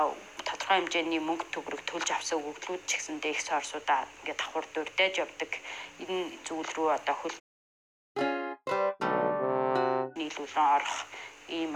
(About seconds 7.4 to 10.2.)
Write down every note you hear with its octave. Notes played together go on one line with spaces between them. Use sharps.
C#4 F4 G#4
G3 B4 C5
B1 D3 G3 A3
C3
F#4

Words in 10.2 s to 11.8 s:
нийлүүлэн орох ийм